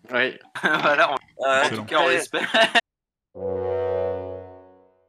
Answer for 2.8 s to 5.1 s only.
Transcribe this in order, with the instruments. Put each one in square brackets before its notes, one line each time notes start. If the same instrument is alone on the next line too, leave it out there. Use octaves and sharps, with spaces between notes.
[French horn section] F#2 B4